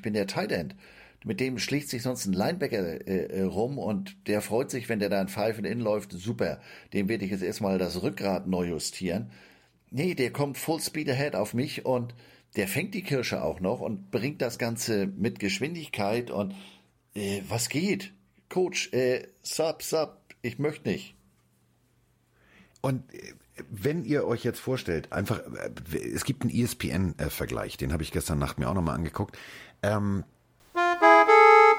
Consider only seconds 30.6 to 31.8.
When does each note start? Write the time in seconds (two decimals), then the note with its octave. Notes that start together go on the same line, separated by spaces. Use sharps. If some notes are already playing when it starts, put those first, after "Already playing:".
30.76 F4
31.02 E4 G#4
31.27 G#4 A4